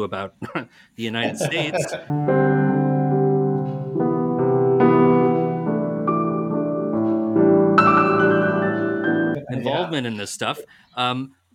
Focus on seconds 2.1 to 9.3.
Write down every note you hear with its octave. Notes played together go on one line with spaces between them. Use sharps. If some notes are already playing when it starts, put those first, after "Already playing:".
Already playing: D3
G3 C4
D3
G3 C4
C3
E3 B3
C3
E3 B3
E3
A3 D4
E3 D6
A3 D4
A2
E3 G3 D4
A2 E6
D6
E6
E3 G3 D4 F#6
G6
F#6
A2 A6
E3 B3 D4 G6